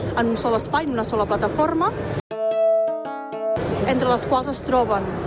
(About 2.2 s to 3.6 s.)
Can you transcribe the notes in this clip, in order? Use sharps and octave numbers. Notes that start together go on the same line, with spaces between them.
A3
E5
D#4
C#4
A3